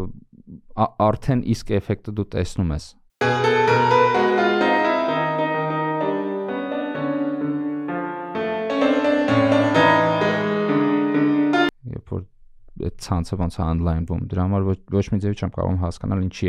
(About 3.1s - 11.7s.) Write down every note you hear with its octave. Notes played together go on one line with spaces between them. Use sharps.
B2 G#4
A4
B2 A#4
B4
G#3 F#4
F4
C4 D#4
E4
D#3 D#4
D#4
D#3
D#4
G3 D4
B3 C#4
D4
D3 C#4
D3
F3
A3
C#4
C4 D4
D4
A2 C#4
D4
E3 D#4
G#3
D3
D3
F4